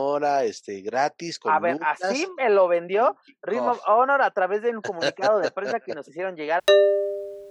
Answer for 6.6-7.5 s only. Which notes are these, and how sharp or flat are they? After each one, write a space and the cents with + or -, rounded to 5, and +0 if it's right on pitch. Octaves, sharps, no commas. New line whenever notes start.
G4 +35 D5 +30